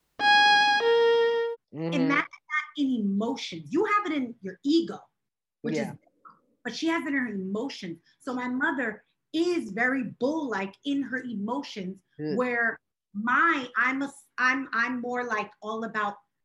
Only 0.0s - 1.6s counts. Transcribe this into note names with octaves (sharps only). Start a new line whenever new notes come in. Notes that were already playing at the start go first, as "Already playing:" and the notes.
G#5
A#4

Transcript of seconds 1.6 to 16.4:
Mm-hmm. And that's not in emotions. You have it in your ego, which yeah. is, but she has it in her emotions. So my mother is very bull-like in her emotions, mm. where my I'm a I'm I'm more like all about